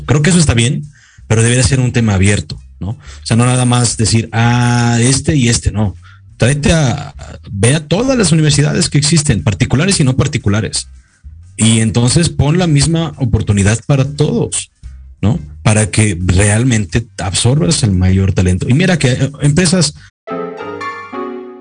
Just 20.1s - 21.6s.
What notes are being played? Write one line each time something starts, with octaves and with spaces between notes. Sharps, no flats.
F3 C4 G#4 A4 E5
G2 G#4 A#4 A5 A#5
C#6 D6 F6 A6 C7 D7
B3 C#4 F#4 G#4